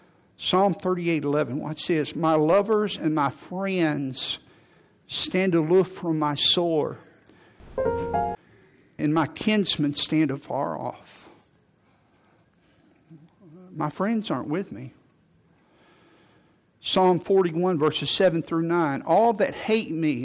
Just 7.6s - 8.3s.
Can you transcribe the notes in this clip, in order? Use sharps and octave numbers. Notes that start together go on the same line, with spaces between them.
C5
F2 A#4
F2
F#3 F5 G#5